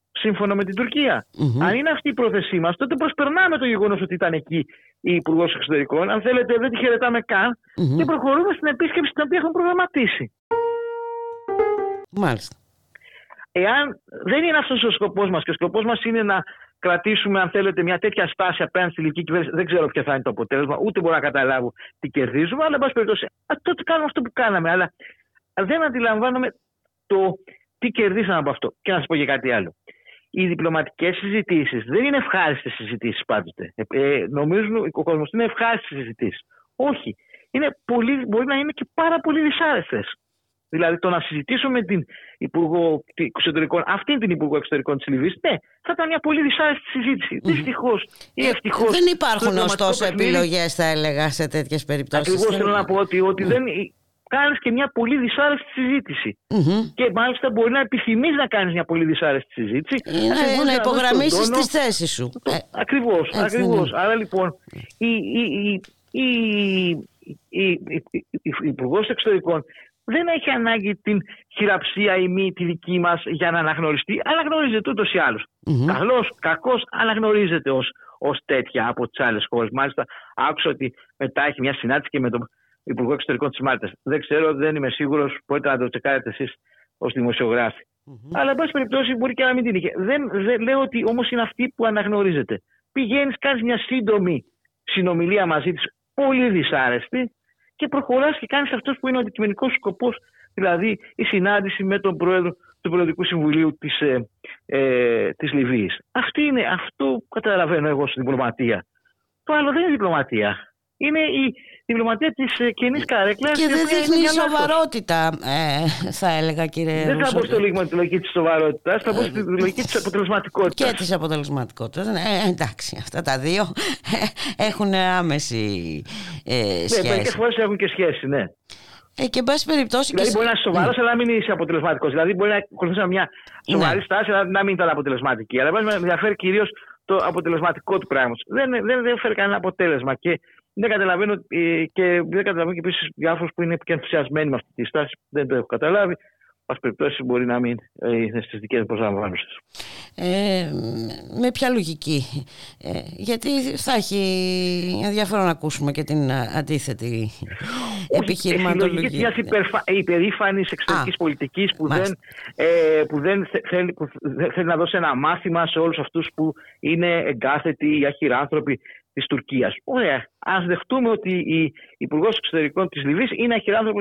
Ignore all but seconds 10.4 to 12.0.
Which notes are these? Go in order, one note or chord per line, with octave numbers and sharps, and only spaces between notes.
A#4
G4
G#4
G4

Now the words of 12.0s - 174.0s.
Μάλιστα. Εάν δεν είναι αυτός ο σκοπός μας και ο σκοπός μας είναι να κρατήσουμε, αν θέλετε, μια τέτοια στάση απέναντι στη ελληνική κυβέρνηση, δεν ξέρω ποιο θα είναι το αποτέλεσμα, ούτε μπορώ να καταλάβω τι κερδίζουμε, αλλά εν πάση περιπτώσει, τότε κάνουμε αυτό που κάναμε. Αλλά δεν αντιλαμβάνομαι το τι κερδίσαμε από αυτό. Και να σας πω και κάτι άλλο οι διπλωματικές συζητήσεις δεν είναι ευχάριστες συζητήσεις πάντοτε. Ε, ε, νομίζουν ο κόσμος είναι ευχάριστες συζητήσεις. Όχι. Είναι πολύ, μπορεί να είναι και πάρα πολύ δυσάρεστες. Δηλαδή το να συζητήσω με την Υπουργό Εξωτερικών, αυτήν την Υπουργό Εξωτερικών της Λιβύης, ναι, θα ήταν μια πολύ δυσάρεστη συζήτηση. Mm. Δυστυχώς ή ευτυχώς. Δεν υπάρχουν ωστόσο επιλογές, θα έλεγα, σε τέτοιες περιπτώσεις. Ακριβώς θέλω να πω ότι, ότι δεν, κάνεις και μια πολύ δυσάρεστη Και μάλιστα μπορεί να επιθυμείς να κάνεις μια πολύ δυσάρεστη συζήτηση. Είναι, να υπογραμμίσεις τις θέσεις σου. Ε, ακριβώς. Ακριβώς. Άρα λοιπόν η, η, η, η, η Υπουργός Εξωτερικών δεν έχει ανάγκη την χειραψία ή μη τη δική μας για να αναγνωριστεί. Αναγνωρίζεται ούτως ή άλλως. Mm-hmm. Καλός, κακός, αναγνωρίζεται ως τέτοια από τις άλλες χώρες. Μάλιστα, άκουσα ότι μετά έχει μια συνάντηση και με τον Υπουργό Εξωτερικών της Μάλτας. Δεν ξέρω, δεν είμαι σίγουρος. Μπορείτε να το τσεκάρετε εσείς ως δημοσιογράφοι. Mm-hmm. Αλλά, εν πάση περιπτώσει, μπορεί και να μην την είχε. Δεν, δεν λέω ότι όμως είναι αυτή που αναγνωρίζεται. Πηγαίνεις, κάνεις μια σύντομη συνομιλία μαζί της, πολύ δυσάρεστη, και προχωράς και κάνεις αυτός που είναι ο αντικειμενικός σκοπός, δηλαδή η συνάντηση με τον πρόεδρο του Προεδρικού Συμβουλίου της ε, ε, της Λιβύης. Αυτή είναι, αυτό που καταλαβαίνω εγώ στην διπλωματία. Το άλλο δεν είναι διπλωματία είναι η διπλωματία της ε, κοινής καρέκλας. Και δεν δείχνει σοβαρότητα, ε, θα έλεγα κύριε Δεν θα πω στο λίγμα τη λογική της σοβαρότητας, θα πω στη λογική της αποτελεσματικότητας. Και της αποτελεσματικότητας. Ε, εντάξει, αυτά τα δύο έχουν άμεση ε, σχέση. Ναι, μερικές φορές έχουν και σχέση, ναι. Ε, και εν πάση περιπτώσει. Δηλαδή, μπορεί να είσαι σοβαρός, αλλά να μην είσαι αποτελεσματικός. Δηλαδή, μπορεί να ακολουθήσει μια σοβαρή ναι. στάση, αλλά να μην ήταν αποτελεσματική. Αλλά με ενδιαφέρει κυρίως το αποτελεσματικό του πράγματος. Δεν, δεν, δεν φέρει κανένα αποτέλεσμα. Και δεν καταλαβαίνω ε, και δεν καταλαβαίνω και επίσης διάφορου που είναι και ενθουσιασμένοι με αυτή τη στάση. Δεν το έχω καταλάβει. Πα περιπτώσει μπορεί να μην ε, είναι στις δικές μου προσλαμβάνουσε. Ε, με ποια λογική; Ε, γιατί θα έχει ενδιαφέρον να ακούσουμε και την αντίθετη επιχειρηματολογία. Έχει λογική μιας υπερήφανης εξωτερικής πολιτικής που δεν, ε, που δεν θέλει, που θέλει να δώσει ένα μάθημα σε όλους αυτούς που είναι εγκάθετοι ή αχυράνθρωποι της Τουρκίας. Ωραία. Α δεχτούμε ότι η Υπουργός Εξωτερικών της Λιβύης είναι αχυράνθρωπο